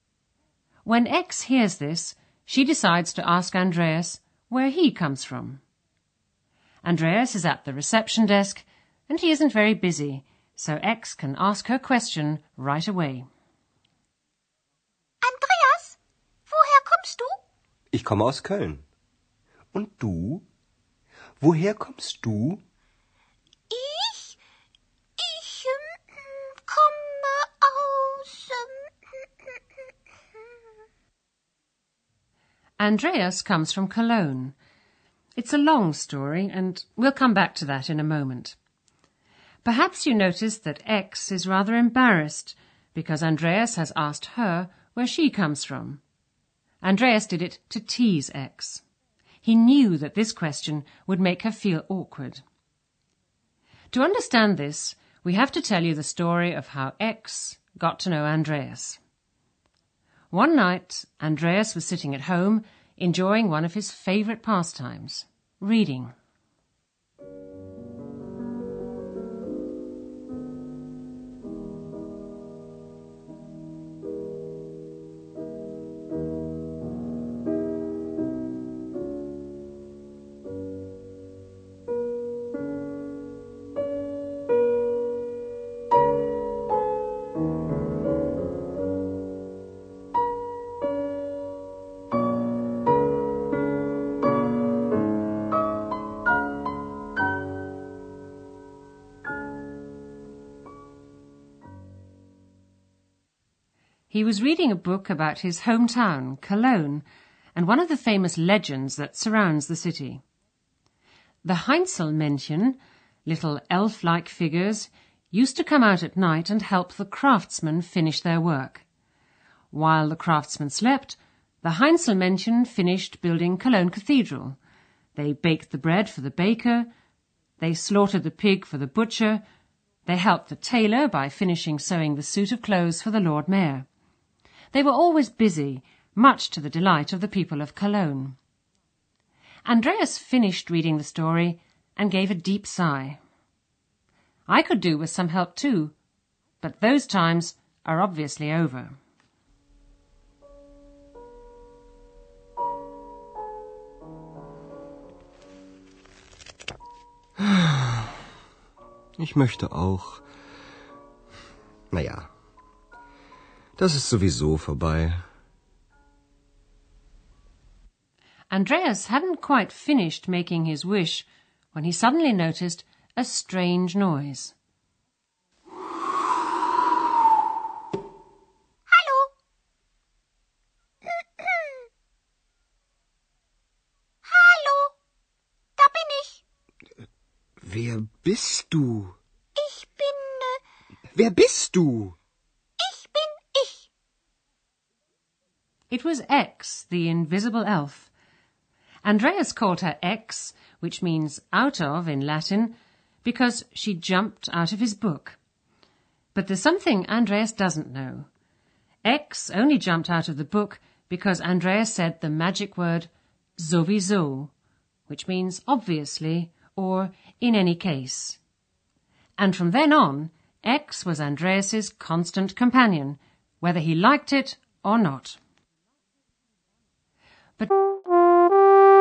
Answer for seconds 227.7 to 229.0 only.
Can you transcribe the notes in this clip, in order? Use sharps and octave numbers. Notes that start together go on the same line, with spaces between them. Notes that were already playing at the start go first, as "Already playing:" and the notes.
Already playing: G4
F4
G4